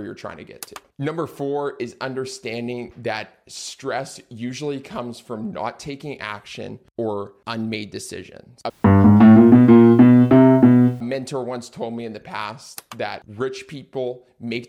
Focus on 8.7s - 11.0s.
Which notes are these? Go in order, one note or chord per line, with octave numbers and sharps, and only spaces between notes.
G2
G#2
A2
A#2
B2
A#2
B2
C3
B2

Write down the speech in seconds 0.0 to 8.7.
you're trying to get to. Number four is understanding that stress usually comes from not taking action or unmade decisions. A